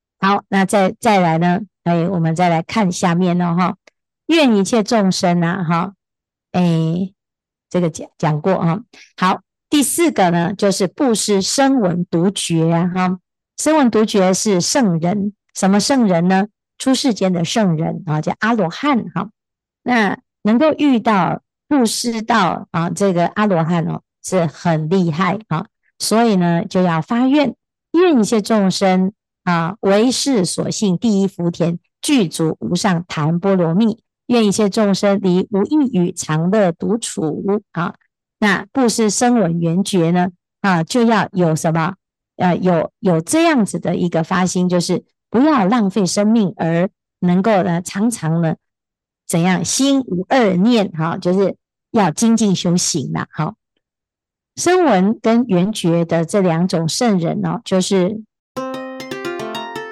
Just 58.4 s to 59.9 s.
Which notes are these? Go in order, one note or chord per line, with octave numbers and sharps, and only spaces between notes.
C4
D#5
C6
G4
F4
A3
A#5
A4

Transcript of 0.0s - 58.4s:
好，那再再来呢？哎，我们再来看下面呢哈。愿一切众生呐哈，哎，这个讲讲过啊。好，第四个呢就是布施声闻独觉哈。声闻独觉是圣人，什么圣人呢？出世间的圣人啊，叫阿罗汉哈。那能够遇到布施到啊这个阿罗汉哦，是很厉害啊。所以呢，就要发愿，愿一切众生啊，唯是所幸第一福田，具足无上檀波罗蜜。愿一切众生离无异语，常乐独处。啊，那布施声闻缘觉呢？啊，就要有什么？呃，有有这样子的一个发心，就是不要浪费生命，而能够呢，常常呢，怎样心无二念？哈，就是要精进修行了。好，声闻跟缘觉的这两种圣人呢，就是